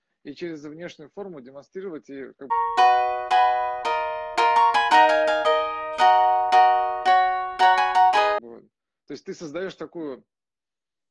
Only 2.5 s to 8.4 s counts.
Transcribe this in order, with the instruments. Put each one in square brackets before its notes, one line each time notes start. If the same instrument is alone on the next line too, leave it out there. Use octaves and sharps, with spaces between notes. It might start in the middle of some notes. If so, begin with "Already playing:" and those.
Already playing: [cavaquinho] A#4 A#5 C#6
F#4 B4 D#5
F#4 B4 D#5 G#5 B5
F4 A#4 D#5
F4 A#4 D#5
A#5 C#6
G#5 B5
D#4 A#4 D#5 F#5 A#5
F5 G#5
F5 G#5
D#4 A#4 D#5
F#4 A#4 D#5 F#5 A#5
F#4 A#4 D#5
F#4 C#5
F#4 C#5 F#5 A#5
G#5 B5
F#5 A#5
D#4 G#4 B4 D#5 G#5 B5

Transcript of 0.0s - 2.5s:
и через внешнюю форму демонстрировать и как